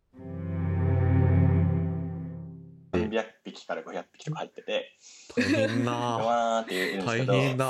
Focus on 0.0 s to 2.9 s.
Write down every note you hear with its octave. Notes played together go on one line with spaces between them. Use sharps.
F#2 C3 E3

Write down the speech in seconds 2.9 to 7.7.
300匹から500匹とか入ってて、大変なわーって言うんですけど、大変だ。